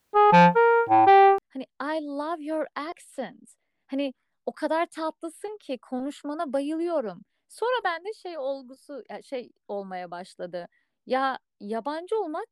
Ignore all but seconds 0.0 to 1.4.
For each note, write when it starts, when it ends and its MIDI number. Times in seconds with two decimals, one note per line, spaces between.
0.15 0.30 68
0.32 0.46 53
0.55 0.81 70
0.89 1.02 45
1.07 1.32 67